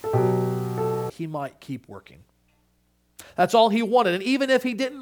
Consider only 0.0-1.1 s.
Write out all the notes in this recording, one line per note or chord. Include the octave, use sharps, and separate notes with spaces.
A4
B2 F#3 G4
A4